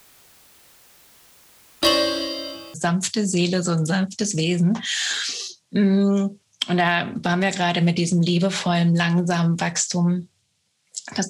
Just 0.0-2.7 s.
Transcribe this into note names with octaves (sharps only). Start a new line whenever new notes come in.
C#4 E4 C5 D5 D#5 C#6 F#7